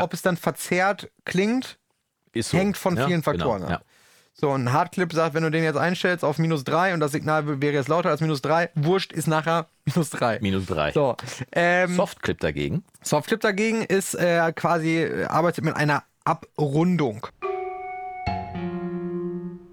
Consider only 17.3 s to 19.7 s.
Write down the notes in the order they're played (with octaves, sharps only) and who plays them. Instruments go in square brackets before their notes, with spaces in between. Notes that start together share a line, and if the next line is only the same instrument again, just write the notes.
[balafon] F#4 G4 E5 [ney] F#5
[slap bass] F#2 [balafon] F5 G#5
[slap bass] F3 F#3 [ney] F4